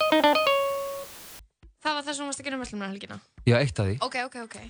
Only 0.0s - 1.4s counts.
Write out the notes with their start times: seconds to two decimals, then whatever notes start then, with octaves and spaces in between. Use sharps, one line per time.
0.01 D#5
0.12 D#4
0.24 D4
0.35 D#5
0.47 C#5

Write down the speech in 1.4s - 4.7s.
Það var það sem þú varst að gera um Vestlumnahelgina? Já, eitt af því. Ok, ok, ok.